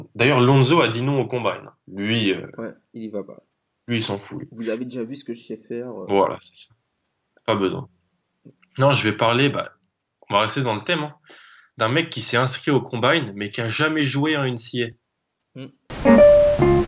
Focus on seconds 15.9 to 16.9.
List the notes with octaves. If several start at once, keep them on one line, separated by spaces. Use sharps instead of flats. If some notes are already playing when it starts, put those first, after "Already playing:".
G#3 A#3 C#4
D5
C#2 F4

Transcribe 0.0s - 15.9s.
D'ailleurs, Lonzo a dit non au combine. Lui, euh, Ouais, il y va pas. Lui, il s'en fout. Vous avez déjà vu ce que je sais faire. euh, Voilà, c'est ça. Pas besoin. Non, je vais parler, bah, on va rester dans le thème, hein, d'un mec qui s'est inscrit au Combine, mais qui a jamais joué en NCA. Hmm.